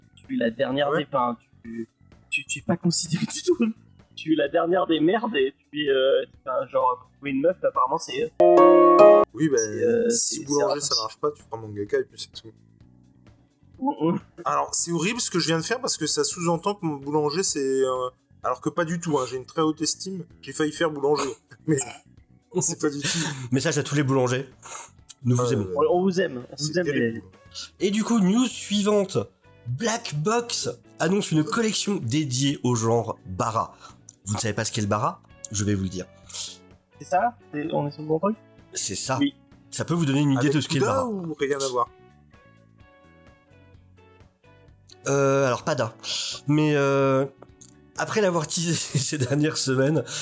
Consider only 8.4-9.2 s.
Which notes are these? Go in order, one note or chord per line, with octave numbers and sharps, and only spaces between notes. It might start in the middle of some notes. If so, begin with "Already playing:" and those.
Already playing: F3 D#5
D#4 C#5
G#3 D#5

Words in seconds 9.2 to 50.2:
Oui, bah, euh, si boulanger ça marche pas, tu prends mangaka et puis c'est tout. Alors, c'est horrible ce que je viens de faire parce que ça sous-entend que mon boulanger c'est. euh, Alors que pas du tout, hein, j'ai une très haute estime, j'ai failli faire boulanger. Mais c'est pas du tout. Message à tous les boulangers. Nous vous Euh, aimons. On, on vous aime. On vous aime. Et du coup, news suivante. Black Box annonce une collection dédiée au genre Bara. Vous ne savez pas ce qu'est le Bara Je vais vous le dire. C'est ça? C'est- On est sur le bon truc? C'est ça. Oui. Ça peut vous donner une idée Avec de ce qu'est le Bara. ou rien à voir Euh, alors pas d'un. Mais euh, après l'avoir teasé ces dernières semaines,